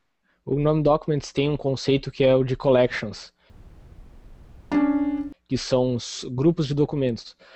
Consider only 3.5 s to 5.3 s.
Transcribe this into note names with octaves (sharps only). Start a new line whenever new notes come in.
C#4 D4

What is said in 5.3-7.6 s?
que são os grupos de documentos